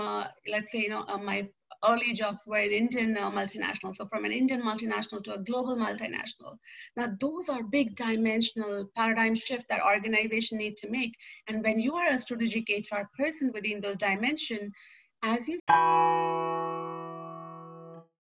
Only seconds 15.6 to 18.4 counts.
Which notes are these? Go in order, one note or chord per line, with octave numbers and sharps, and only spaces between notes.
E3 F#4 G#5 B5 G6